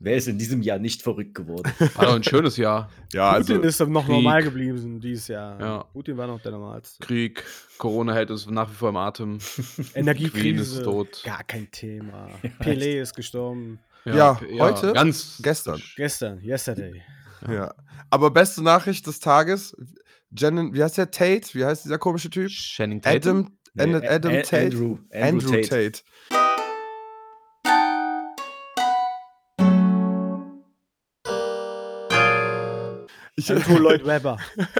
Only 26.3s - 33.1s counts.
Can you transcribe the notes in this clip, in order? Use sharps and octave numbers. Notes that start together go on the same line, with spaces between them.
E4 G4 B4 D#5
A4
D#4 F#5 G5 A5
C#5
F#5 B5
F#3 A3 C#4 F#4 A4 C#5
G3 A#3 B4
A#2 F3 F#3 F4 G#4 G5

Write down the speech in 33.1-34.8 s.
Ich, Andrew Lloyd Webber.